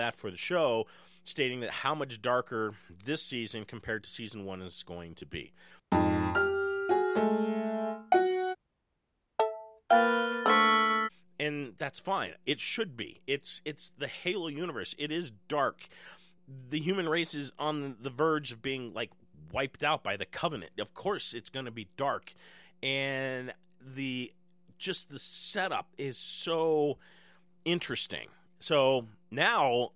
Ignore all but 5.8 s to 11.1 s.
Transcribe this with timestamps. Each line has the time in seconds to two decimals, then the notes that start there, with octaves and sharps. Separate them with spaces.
5.92 F2 G#2
6.35 G4 F6
6.89 F#4 G#4
7.15 G#3 A3
8.12 F#4 F#5
9.39 A4 E5 A5
9.90 A#3 F4 B4 F5 G5 F6 A6
10.46 D3 A3 E4 C5 C#6 E6 F6 B6